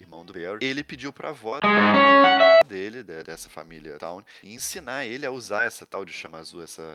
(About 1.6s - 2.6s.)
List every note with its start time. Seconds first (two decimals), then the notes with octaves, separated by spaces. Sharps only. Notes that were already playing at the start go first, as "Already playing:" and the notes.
1.64 G#3
1.77 G#2
1.94 C#4
2.24 F#5
2.40 E5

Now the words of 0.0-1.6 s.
irmão do Barry, ele pediu pra avó